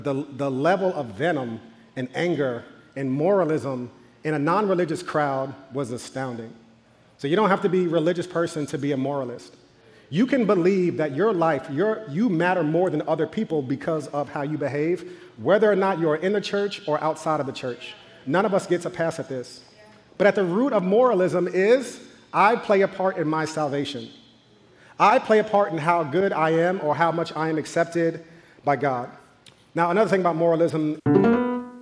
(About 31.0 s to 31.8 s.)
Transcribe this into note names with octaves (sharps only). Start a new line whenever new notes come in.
D3
G3
A#3
B3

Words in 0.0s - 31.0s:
the, the level of venom and anger and moralism in a non religious crowd was astounding. So you don't have to be a religious person to be a moralist. You can believe that your life, your, you matter more than other people because of how you behave, whether or not you're in the church or outside of the church. None of us gets a pass at this. But at the root of moralism is I play a part in my salvation. I play a part in how good I am or how much I am accepted by God. Now, another thing about moralism